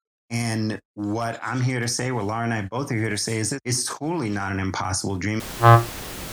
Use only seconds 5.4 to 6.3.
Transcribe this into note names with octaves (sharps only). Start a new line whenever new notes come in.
A#2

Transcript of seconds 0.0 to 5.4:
And what I'm here to say, what Laura and I both are here to say is that it's totally not an impossible dream.